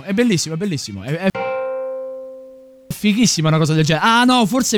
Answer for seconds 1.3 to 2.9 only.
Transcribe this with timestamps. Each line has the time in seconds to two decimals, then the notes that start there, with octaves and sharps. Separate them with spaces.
1.35 C4 A#4